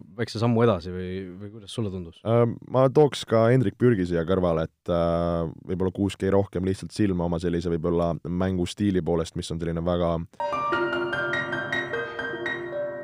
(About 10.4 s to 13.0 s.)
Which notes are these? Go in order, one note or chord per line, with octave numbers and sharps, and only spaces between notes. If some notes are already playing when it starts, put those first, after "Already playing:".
Already playing: D5 A#5
D6
F4 F6
F6
D5 G6
A#6
F4 G6
A#6
A#4 G6
G6
F4
A#6
D5